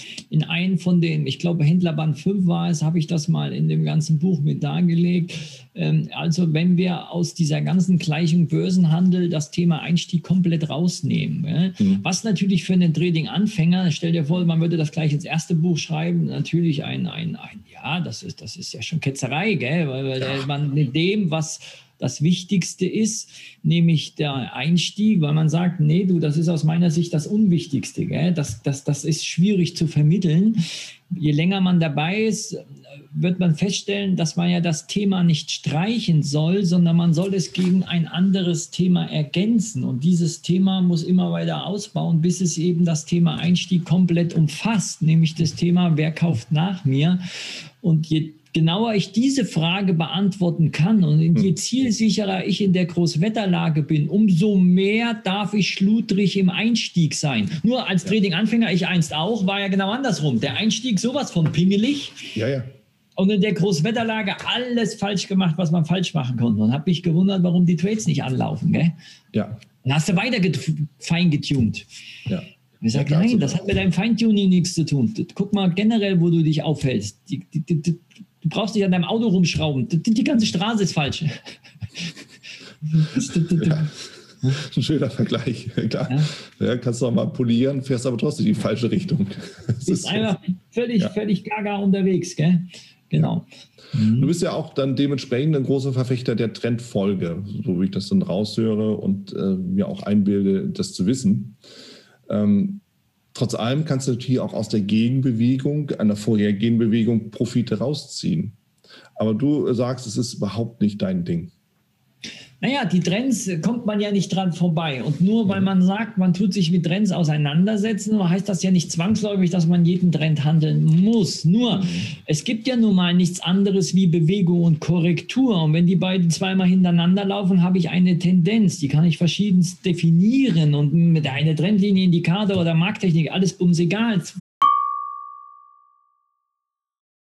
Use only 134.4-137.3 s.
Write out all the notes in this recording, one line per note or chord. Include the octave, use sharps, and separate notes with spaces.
C#6 D6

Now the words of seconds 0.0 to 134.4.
in einem von den, ich glaube Händlerband 5 war es, habe ich das mal in dem ganzen Buch mit dargelegt. Ähm, also wenn wir aus dieser ganzen Gleichung Börsenhandel das Thema Einstieg komplett rausnehmen, mhm. was natürlich für einen Trading-Anfänger, stell dir vor, man würde das gleich ins erste Buch schreiben, natürlich ein, ein, ein ja, das ist, das ist ja schon Ketzerei, gell? weil, weil ja. man mit dem, was das Wichtigste ist, nämlich der Einstieg, weil man sagt, nee, du, das ist aus meiner Sicht das Unwichtigste. Gell? Das, das, das ist schwierig zu vermitteln. Je länger man dabei ist, wird man feststellen, dass man ja das Thema nicht streichen soll, sondern man soll es gegen ein anderes Thema ergänzen. Und dieses Thema muss immer weiter ausbauen, bis es eben das Thema Einstieg komplett umfasst, nämlich das Thema, wer kauft nach mir? Und je genauer ich diese Frage beantworten kann und je hm. zielsicherer ich in der Großwetterlage bin, umso mehr darf ich schludrig im Einstieg sein. Nur als Trading-Anfänger, ich einst auch, war ja genau andersrum. Der Einstieg sowas von pingelig. Ja, ja. Und in der Großwetterlage alles falsch gemacht, was man falsch machen konnte. Und habe mich gewundert, warum die Trades nicht anlaufen. Gell? Ja. Dann hast du weiter fein getuned. Ja. Ich sage, ja, nein, das hat mit deinem Feintuning nichts zu tun. Guck mal generell, wo du dich aufhältst. Die, die, die, Du brauchst nicht an deinem Auto rumschrauben. Die, ganze Straße ist falsch. Ja. Ein schöner Vergleich. Klar. Ja. ja. kannst du auch mal polieren, fährst aber trotzdem in die falsche Richtung. Das ist einfach völlig, ja. völlig gaga unterwegs. Gell? Genau. Mhm. Du bist ja auch dann dementsprechend ein großer Verfechter der Trendfolge, so wie ich das dann raushöre und äh, mir auch einbilde, das zu wissen. Ähm, trotz allem kannst du natürlich auch aus der Gegenbewegung, einer vorhergehenden Bewegung, Profite rausziehen. Aber du sagst, es ist überhaupt nicht dein Ding. Naja, die Trends äh, kommt man ja nicht dran vorbei. Und nur weil man sagt, man tut sich mit Trends auseinandersetzen, heißt das ja nicht zwangsläufig, dass man jeden Trend handeln muss. Nur, mhm. es gibt ja nun mal nichts anderes wie Bewegung und Korrektur. Und wenn die beiden zweimal hintereinander laufen, habe ich eine Tendenz. Die kann ich verschiedenst definieren. Und mit einer Trendlinie, Indikator oder Markttechnik, alles bums egal.